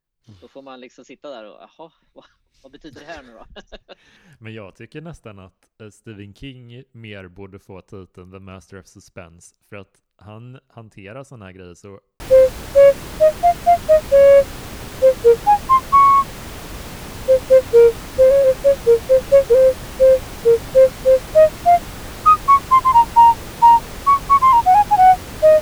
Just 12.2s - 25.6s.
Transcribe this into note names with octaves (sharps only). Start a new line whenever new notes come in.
C5
C#5
D#5
F5
F5
D#5
C#5
C5
A#4
G#5
C6
C#6
C5
C5
A#4
C5
C#5
C5
C#5
A#4
C5
C#5
A#4
C5
C5
A#4
C5
C5
D#5
F5
D#6
C#6
C6
C6
A#5
A#5
A#5
C#6
C#6
C6
A#5
F#5
G#5
G#5
F#5
D#5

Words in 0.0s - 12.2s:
då får man liksom sitta där och jaha, vad, vad betyder det här nu då? Men jag tycker nästan att eh, Stephen King mer borde få titeln The Master of Suspense för att han hanterar sådana här grejer så